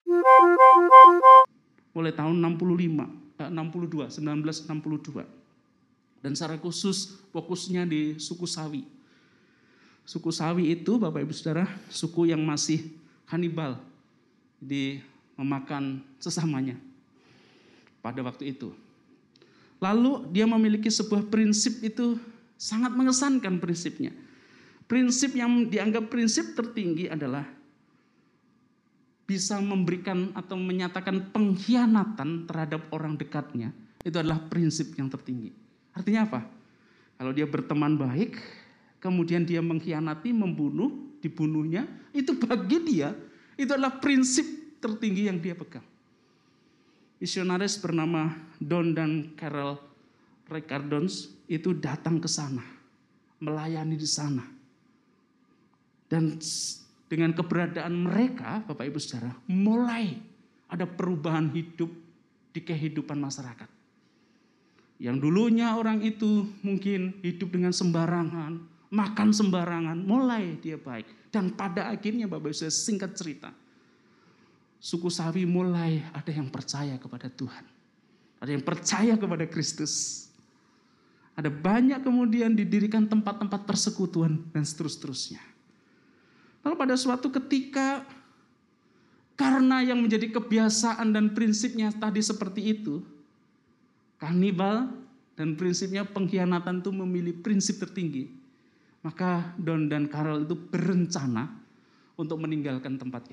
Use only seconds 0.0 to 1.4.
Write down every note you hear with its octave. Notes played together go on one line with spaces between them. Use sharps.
F4
C5 G5 C6
F4
C5 G5 C6
F4
C5 G5 C6
F4
C5 G5 C6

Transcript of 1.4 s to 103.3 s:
mulai tahun 65, 62, 1962. Dan secara khusus fokusnya di suku Sawi. Suku Sawi itu Bapak Ibu Saudara, suku yang masih kanibal di memakan sesamanya pada waktu itu. Lalu dia memiliki sebuah prinsip itu sangat mengesankan prinsipnya. Prinsip yang dianggap prinsip tertinggi adalah bisa memberikan atau menyatakan pengkhianatan terhadap orang dekatnya. Itu adalah prinsip yang tertinggi. Artinya apa? Kalau dia berteman baik, kemudian dia mengkhianati, membunuh, dibunuhnya, itu bagi dia itu adalah prinsip tertinggi yang dia pegang. Misionaris bernama Don dan Carol Ricardons itu datang ke sana, melayani di sana. Dan dengan keberadaan mereka, Bapak Ibu Saudara, mulai ada perubahan hidup di kehidupan masyarakat. Yang dulunya orang itu mungkin hidup dengan sembarangan, makan sembarangan, mulai dia baik. Dan pada akhirnya Bapak Ibu singkat cerita, suku Sawi mulai ada yang percaya kepada Tuhan. Ada yang percaya kepada Kristus. Ada banyak kemudian didirikan tempat-tempat persekutuan dan seterus-terusnya. Lalu pada suatu ketika karena yang menjadi kebiasaan dan prinsipnya tadi seperti itu, kanibal dan prinsipnya pengkhianatan itu memilih prinsip tertinggi. Maka Don dan Carol itu berencana untuk meninggalkan tempat